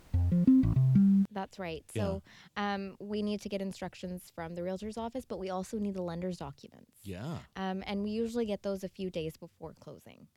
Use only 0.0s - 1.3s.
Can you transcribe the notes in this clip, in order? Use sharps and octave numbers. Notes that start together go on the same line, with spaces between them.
F2
F3
C4
A1
C3
G3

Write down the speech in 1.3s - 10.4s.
That's right. So yeah. um, we need to get instructions from the realtor's office, but we also need the lender's documents. Yeah. Um, and we usually get those a few days before closing.